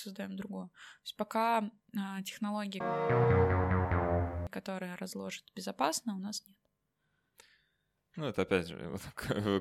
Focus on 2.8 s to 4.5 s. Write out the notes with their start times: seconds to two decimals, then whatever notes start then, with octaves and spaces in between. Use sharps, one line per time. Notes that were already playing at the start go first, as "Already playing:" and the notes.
Already playing: D#3 F#3 A#3
3.09 B2
3.30 F#2
3.50 F#2
3.70 F#2
3.91 F2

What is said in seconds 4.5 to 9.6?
которые разложат безопасно, у нас нет. Ну, это опять же к,